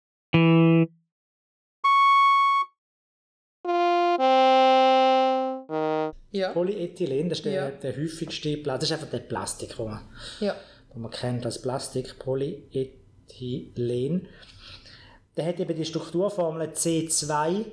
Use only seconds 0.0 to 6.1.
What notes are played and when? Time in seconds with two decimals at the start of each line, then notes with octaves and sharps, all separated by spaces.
0.34 E3
1.84 C#6
3.65 F4
4.19 C4
5.70 D#3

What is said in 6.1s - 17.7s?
Ja. Polyethylen, das ist der, Ja. der häufigste Plastik. Das ist einfach der Plastik, den man, Ja. den man kennt als Plastik. Polyethylen. Der hat eben die Strukturformel